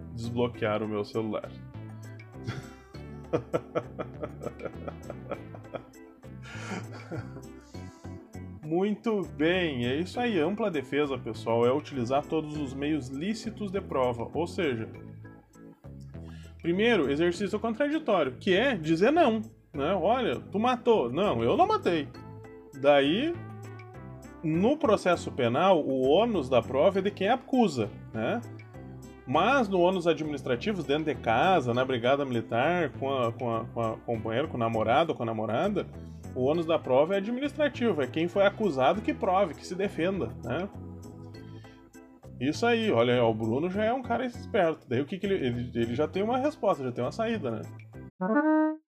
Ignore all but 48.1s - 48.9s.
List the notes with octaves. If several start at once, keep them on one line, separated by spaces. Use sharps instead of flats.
F#3
A3
D4
D#4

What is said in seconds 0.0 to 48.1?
desbloquear o meu celular. Muito bem, é isso aí. Ampla defesa, pessoal, é utilizar todos os meios lícitos de prova, ou seja, Primeiro, exercício contraditório, que é dizer não. Né? Olha, tu matou. Não, eu não matei. Daí, no processo penal, o ônus da prova é de quem acusa. Né? Mas no ônus administrativos, dentro de casa, na brigada militar, com a, com a, com a companheira, com o namorado ou com a namorada, o ônus da prova é administrativo, é quem foi acusado que prove, que se defenda, né? Isso aí, olha, o Bruno já é um cara esperto. Daí o que, que ele, ele. Ele já tem uma resposta, já tem uma saída, né?